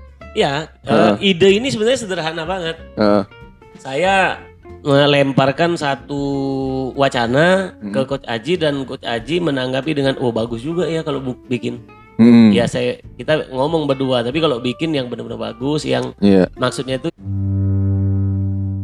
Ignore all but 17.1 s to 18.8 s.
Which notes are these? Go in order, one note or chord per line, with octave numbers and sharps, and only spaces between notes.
G2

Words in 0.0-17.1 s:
Ya, eh, Heeh. ide ini sebenarnya sederhana banget. Heeh. Saya melemparkan satu wacana Hmm. ke Coach Aji dan Coach Aji menanggapi dengan oh bagus juga ya kalau bikin. Hmm. Ya saya kita ngomong berdua, tapi kalau bikin yang benar-benar bagus, yang Iya, maksudnya itu